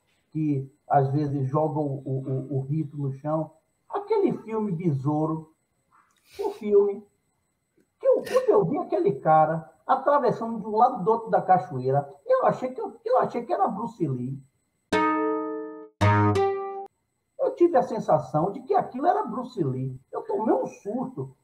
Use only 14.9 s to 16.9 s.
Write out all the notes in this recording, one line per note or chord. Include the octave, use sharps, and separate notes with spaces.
D#4 A4
G#2 D#4
G4